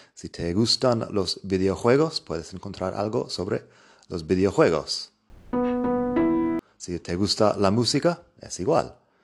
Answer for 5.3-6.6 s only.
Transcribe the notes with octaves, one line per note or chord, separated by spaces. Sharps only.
B3
B3
E4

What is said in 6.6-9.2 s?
Si te gusta la música, es igual.